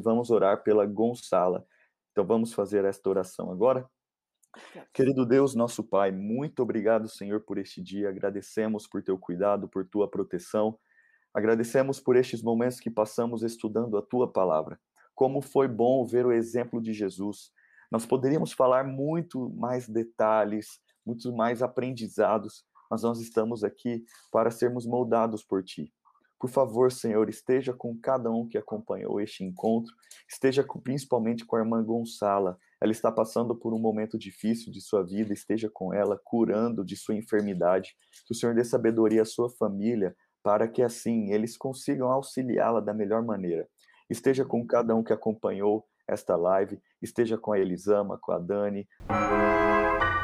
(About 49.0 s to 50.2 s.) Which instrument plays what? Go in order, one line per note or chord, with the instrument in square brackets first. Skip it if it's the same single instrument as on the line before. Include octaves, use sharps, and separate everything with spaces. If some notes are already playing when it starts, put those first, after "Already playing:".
[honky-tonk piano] G#2 [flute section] C#5 G5 E6
[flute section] E4 G#4 C5
[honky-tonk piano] D6 F#6 A#6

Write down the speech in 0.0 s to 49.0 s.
e vamos orar pela Gonçala. Então vamos fazer esta oração agora. Querido Deus, nosso Pai, muito obrigado, Senhor, por este dia. Agradecemos por teu cuidado, por tua proteção. Agradecemos por estes momentos que passamos estudando a tua palavra. Como foi bom ver o exemplo de Jesus. Nós poderíamos falar muito mais detalhes, muitos mais aprendizados, mas nós estamos aqui para sermos moldados por ti. Por favor, Senhor, esteja com cada um que acompanhou este encontro, esteja com, principalmente com a irmã Gonçala. Ela está passando por um momento difícil de sua vida, esteja com ela, curando de sua enfermidade. Que o Senhor dê sabedoria à sua família, para que assim eles consigam auxiliá-la da melhor maneira. Esteja com cada um que acompanhou esta live, esteja com a Elisama, com a Dani,